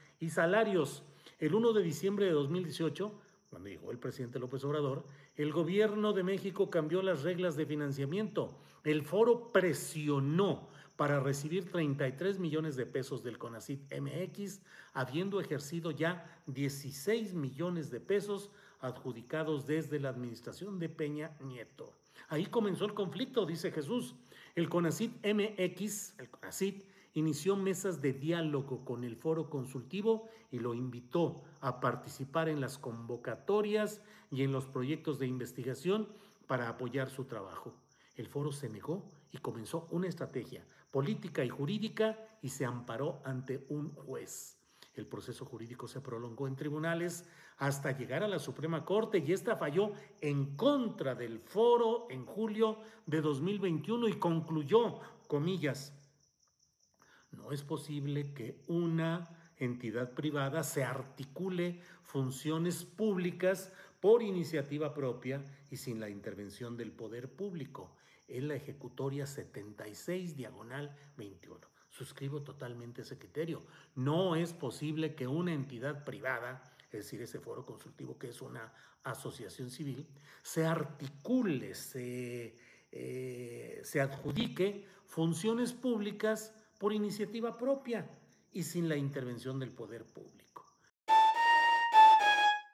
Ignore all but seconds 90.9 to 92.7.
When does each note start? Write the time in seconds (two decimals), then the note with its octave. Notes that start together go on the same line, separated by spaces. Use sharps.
91.09 A5
91.37 A#5
91.94 A5
92.22 G#5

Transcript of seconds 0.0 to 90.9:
y salarios. El 1 de diciembre de 2018, cuando llegó el presidente López Obrador, el gobierno de México cambió las reglas de financiamiento. El foro presionó para recibir 33 millones de pesos del CONACIT MX, habiendo ejercido ya 16 millones de pesos adjudicados desde la administración de Peña Nieto. Ahí comenzó el conflicto, dice Jesús. El CONACIT MX, el inició mesas de diálogo con el foro consultivo y lo invitó a participar en las convocatorias y en los proyectos de investigación para apoyar su trabajo. El foro se negó y comenzó una estrategia política y jurídica y se amparó ante un juez. El proceso jurídico se prolongó en tribunales hasta llegar a la Suprema Corte y esta falló en contra del foro en julio de 2021 y concluyó, comillas, no es posible que una entidad privada se articule funciones públicas por iniciativa propia y sin la intervención del poder público. Es la ejecutoria 76 diagonal 21 suscribo totalmente ese criterio. No es posible que una entidad privada, es decir, ese foro consultivo que es una asociación civil, se articule, se, eh, se adjudique funciones públicas por iniciativa propia y sin la intervención del poder público.